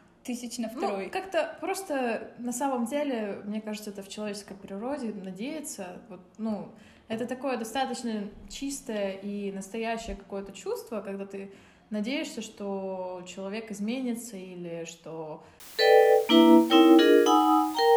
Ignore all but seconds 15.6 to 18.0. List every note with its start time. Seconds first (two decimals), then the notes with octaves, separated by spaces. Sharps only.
15.79 A4 B4 D5 D#5 G5
16.29 A#3 D4 E4 B4 E5 A#5
16.70 C4 D#4 E4 A#4 C#5 G5
16.99 D4 F4 G#4 A#4 D#5
17.26 D#4 F#5 G#5 B5 D#6 E6
17.75 A#4 G5 A#5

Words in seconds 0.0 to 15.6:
тысяч на второй. Ну, как-то просто на самом деле, мне кажется, это в человеческой природе надеяться. Вот, ну, это такое достаточно чистое и настоящее какое-то чувство, когда ты надеешься, что человек изменится или что